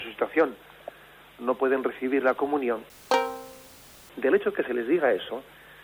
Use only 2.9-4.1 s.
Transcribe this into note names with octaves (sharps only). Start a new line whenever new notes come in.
C4 A#4